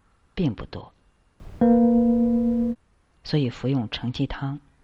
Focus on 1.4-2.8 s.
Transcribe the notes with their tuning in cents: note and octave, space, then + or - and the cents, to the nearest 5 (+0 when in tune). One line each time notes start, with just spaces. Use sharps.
A#3 +0 B4 +0